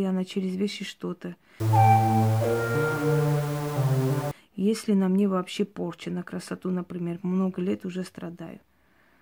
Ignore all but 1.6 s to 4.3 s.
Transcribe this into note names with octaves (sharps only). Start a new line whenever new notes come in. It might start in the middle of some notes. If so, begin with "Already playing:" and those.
Already playing: A2
A5
G5
A#2 A#4 D5
D3
D#3
D3
C3
D3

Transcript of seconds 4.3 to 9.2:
Если на мне вообще порча на красоту, например, много лет уже страдаю.